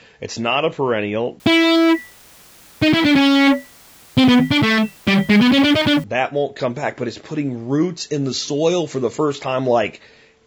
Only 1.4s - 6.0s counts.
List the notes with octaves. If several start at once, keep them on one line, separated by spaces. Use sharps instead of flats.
E4
D#4
E4
D4
C#4
C4
B3
D4
A3
G3
G#3
B3
C#4
D4
D#4
D4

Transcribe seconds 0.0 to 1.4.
It's not a perennial.